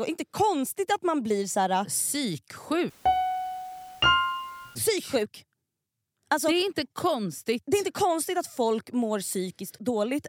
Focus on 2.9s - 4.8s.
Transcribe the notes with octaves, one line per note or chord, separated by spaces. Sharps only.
F#5
C6 F6 F7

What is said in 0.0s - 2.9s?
gått? Inte konstigt att man blir så här, Psyksjuk.